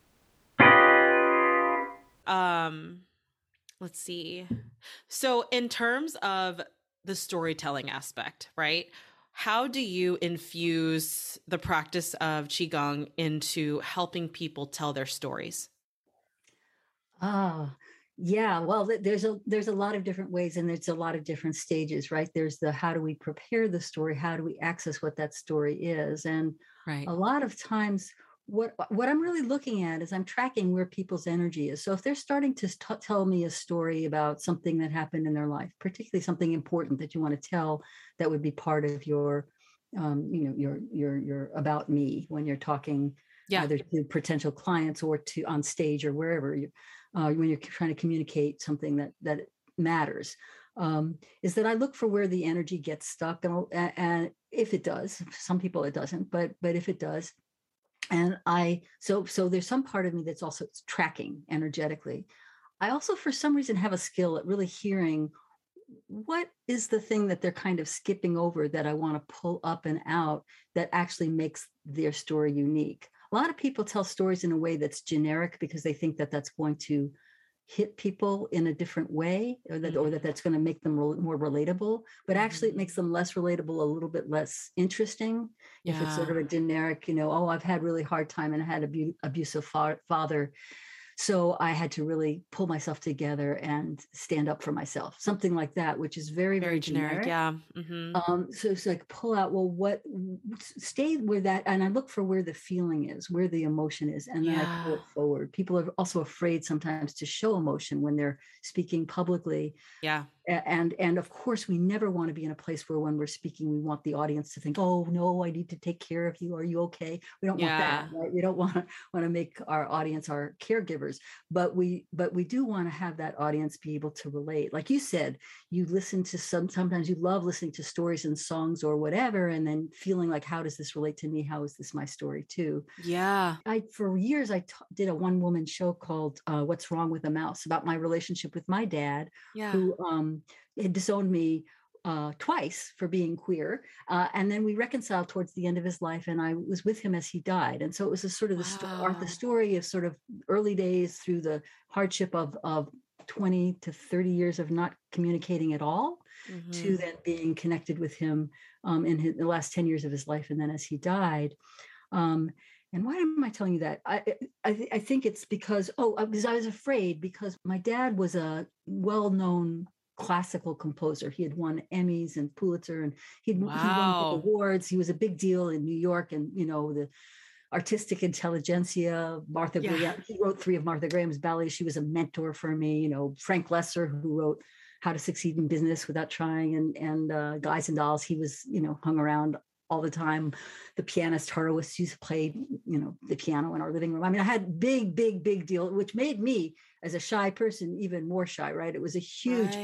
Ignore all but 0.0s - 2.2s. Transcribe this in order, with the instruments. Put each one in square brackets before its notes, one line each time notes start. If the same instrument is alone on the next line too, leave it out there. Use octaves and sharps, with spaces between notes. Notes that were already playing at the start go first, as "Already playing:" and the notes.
[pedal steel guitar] C#4 F4 G4 B4 D#5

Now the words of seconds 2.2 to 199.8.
Um, let's see. So, in terms of the storytelling aspect, right? How do you infuse the practice of qigong into helping people tell their stories? Ah, yeah. Well, there's a there's a lot of different ways, and there's a lot of different stages, right? There's the how do we prepare the story? How do we access what that story is? And right. a lot of times, what what I'm really looking at is I'm tracking where people's energy is. So if they're starting to t- tell me a story about something that happened in their life, particularly something important that you want to tell, that would be part of your, um, you know, your your your about me when you're talking yeah. either to potential clients or to on stage or wherever you, uh, when you're trying to communicate something that that matters. Um, is that I look for where the energy gets stuck, and, and if it does, some people it doesn't, but but if it does and i so so there's some part of me that's also tracking energetically i also for some reason have a skill at really hearing what is the thing that they're kind of skipping over that i want to pull up and out that actually makes their story unique a lot of people tell stories in a way that's generic because they think that that's going to hit people in a different way or that, mm-hmm. or that that's going to make them re- more relatable but actually it mm-hmm. makes them less relatable a little bit less interesting yeah. if it's sort of a generic you know oh i've had really hard time and i had a abusive fa- father so I had to really pull myself together and stand up for myself, something like that, which is very, very, very generic. generic. Yeah. Mm-hmm. Um, so it's like pull out, well, what stay where that, and I look for where the feeling is, where the emotion is, and then yeah. I pull it forward. People are also afraid sometimes to show emotion when they're speaking publicly. Yeah and and of course we never want to be in a place where when we're speaking we want the audience to think oh no i need to take care of you. Are you okay? We don't yeah. want that right? We don't want to want to make our audience our caregivers. But we but we do want to have that audience be able to relate. Like you said you listen to some sometimes you love listening to stories and songs or whatever and then feeling like how does this relate to me? How is this my story too? Yeah. I for years I t- did a one woman show called uh, what's wrong with a mouse about my relationship with my dad yeah. who um had disowned me uh, twice for being queer. Uh, and then we reconciled towards the end of his life, and I was with him as he died. And so it was a sort of the, wow. sto- the story of sort of early days through the hardship of, of 20 to 30 years of not communicating at all mm-hmm. to then being connected with him um, in his, the last 10 years of his life. And then as he died, um, and why am I telling you that? I, I, I think it's because, oh, because I was afraid because my dad was a well known classical composer. He had won Emmys and Pulitzer, and he'd wow. he won awards. He was a big deal in New York, and you know the artistic intelligentsia. Martha yeah. Graham. He wrote three of Martha Graham's ballets. She was a mentor for me. You know Frank Loesser, who wrote How to Succeed in Business Without Trying, and and uh, Guys and Dolls. He was you know hung around all the time. The pianist Horowitz used to play, you know, the piano in our living room. I mean, I had big, big, big deal, which made me as a shy person even more shy, right? It was a huge right.